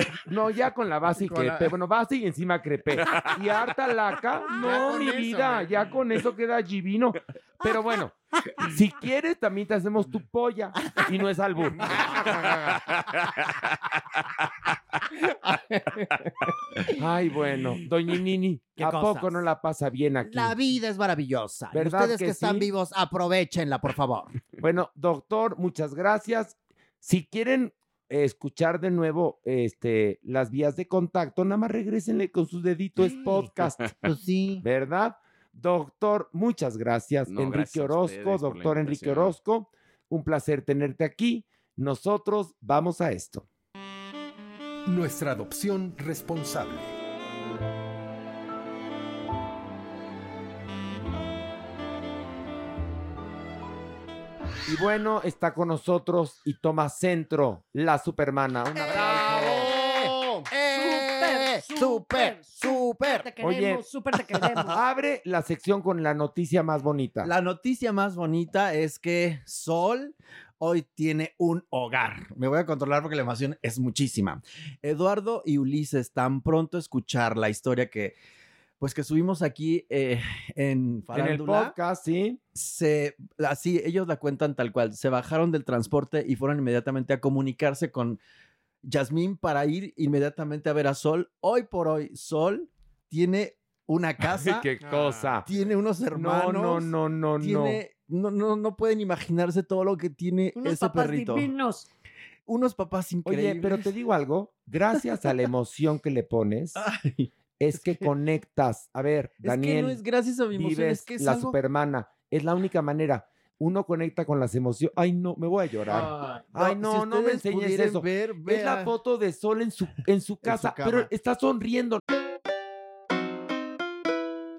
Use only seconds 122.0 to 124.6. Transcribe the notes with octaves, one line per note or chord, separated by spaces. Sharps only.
C#4 F4 C5 C#5
G4 D5
F3 F#3 C4 D#4 F#4
C4 D#4
F4
E4 B4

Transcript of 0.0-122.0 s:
No, ya con la base y Con la- crepe. Bueno, base y encima crepe. Y harta laca. No, mi eso, vida, ya con eso queda divino. Pero bueno, si quieres, también te hacemos tu polla. y no es albur. Ay, bueno, doña Nini, ¿Qué ¿a cosas? poco no la pasa bien aquí? La vida es maravillosa. ¿Verdad ustedes que que, están sí? vivos, aprovechenla, por favor. Bueno, doctor, muchas gracias. Si quieren escuchar de nuevo este, las vías de contacto, nada más regrésenle con sus deditos es podcast. Pues sí. ¿Verdad? Doctor, muchas gracias. No, Enrique gracias Orozco, doctor Enrique. Orozco, un placer tenerte aquí. Nosotros vamos a esto. Nuestra adopción responsable. Y bueno, está con nosotros y toma centro la supermana. Un aplauso. ¡Súper! ¡Súper! Te queremos, Oye. súper te queremos. Abre la sección con la noticia más bonita. La noticia más bonita es que Sol hoy tiene un hogar. Me voy a controlar porque la emoción es muchísima. Eduardo y Ulises tan pronto a escuchar la historia que pues que subimos aquí eh, en en el podcast, sí. se, así ellos la cuentan tal cual, se bajaron del transporte y fueron inmediatamente a comunicarse con Yasmín para ir inmediatamente a ver a Sol. Hoy por hoy, Sol tiene una casa, Qué cosa. tiene unos hermanos, No, no, no, no, no. tiene, no, no, no pueden imaginarse todo lo que tiene Unos ese papás perrito. divinos. Unos papás increíbles. Oye, pero te digo algo, gracias a la emoción que le pones, Ay, es que conectas. A ver, es que Daniel, no es gracias a mi emoción, vives es que es la algo- supermana. Es la única manera. Uno conecta con las emociones. Ay, no, me voy a llorar. Ay, no, si no me enseñes eso. ver, es la foto de Sol en su, en su casa, pero está sonriendo.